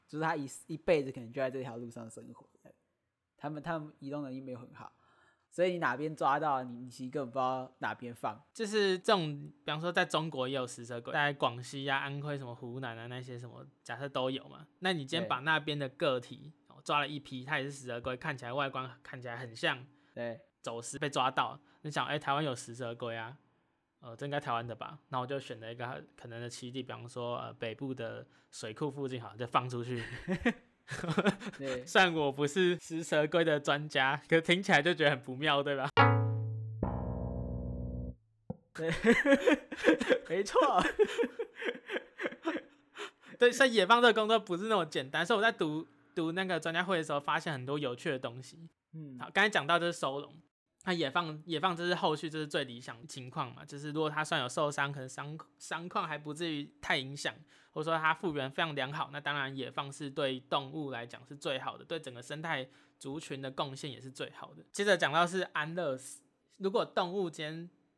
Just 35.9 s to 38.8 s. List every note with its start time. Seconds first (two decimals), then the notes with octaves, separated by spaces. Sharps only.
35.97 A2 B3 C#4 A#4 E6
36.82 B1 E2 A#2